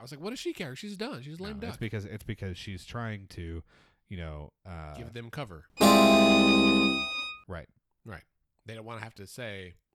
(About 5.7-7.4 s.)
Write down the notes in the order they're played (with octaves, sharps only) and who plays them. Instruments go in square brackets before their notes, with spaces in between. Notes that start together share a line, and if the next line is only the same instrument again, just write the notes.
[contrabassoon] C2 [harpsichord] G#3 F4 D5 [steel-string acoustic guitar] E5 G5 [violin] D#6